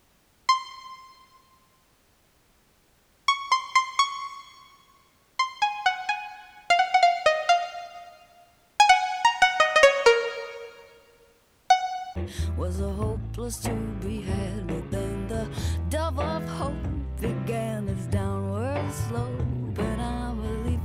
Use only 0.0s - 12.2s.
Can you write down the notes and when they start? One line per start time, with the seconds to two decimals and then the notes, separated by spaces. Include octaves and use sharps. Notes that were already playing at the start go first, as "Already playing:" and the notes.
0.49 C6
3.28 C#6
3.52 C6
3.75 C6
3.99 C#6
5.39 C6
5.62 G#5
5.86 F#5
6.09 G#5
6.70 F5
6.79 F#5
6.94 F#5
7.03 F5
7.26 D#5
7.49 F5
8.80 G#5
8.89 F#5
9.25 A#5
9.42 F#5
9.60 D#5
9.76 D#5
9.83 C#5
10.06 A#4
11.70 F#5